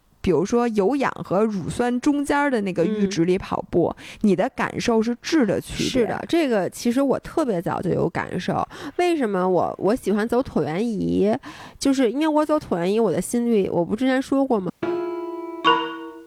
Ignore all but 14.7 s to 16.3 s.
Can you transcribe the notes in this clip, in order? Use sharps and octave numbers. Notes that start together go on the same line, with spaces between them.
E4 F4 G#4
E4 A#4 A#5 B5 C#6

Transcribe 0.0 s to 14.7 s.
比如说有氧和乳酸中间的那个阈嗯值里跑步，你的感受是质的区别。是的，，这个其实我特别早就有感受。为什么我我喜欢走椭圆仪？就是因为我走椭圆仪，我的心率我不之前说过吗？